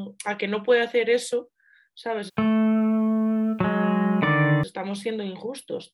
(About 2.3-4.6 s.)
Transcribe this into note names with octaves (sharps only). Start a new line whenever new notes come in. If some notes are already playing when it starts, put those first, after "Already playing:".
A3
F#3 G#3
D3 D#3 D5 D6